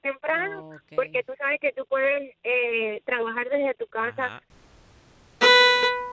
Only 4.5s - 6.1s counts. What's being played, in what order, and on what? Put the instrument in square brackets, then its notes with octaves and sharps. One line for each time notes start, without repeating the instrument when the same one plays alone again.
[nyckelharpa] B4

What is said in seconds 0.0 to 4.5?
temprano, porque tú sabes que tú puedes eh, trabajar desde tu casa Ajá.